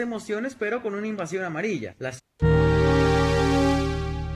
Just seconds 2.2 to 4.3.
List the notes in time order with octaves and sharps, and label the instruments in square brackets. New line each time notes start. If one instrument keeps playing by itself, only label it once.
[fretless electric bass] D1 [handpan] D#3 [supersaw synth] C#4 G4 [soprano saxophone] A#4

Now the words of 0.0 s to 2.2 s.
emociones, pero con una invasión amarilla. Las